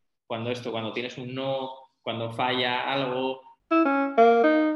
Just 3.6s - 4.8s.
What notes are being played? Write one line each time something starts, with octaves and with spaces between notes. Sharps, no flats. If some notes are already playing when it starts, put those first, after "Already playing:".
E4
C#4
A#3
D#4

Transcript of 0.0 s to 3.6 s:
cuando esto, cuando tienes un no, cuando falla algo,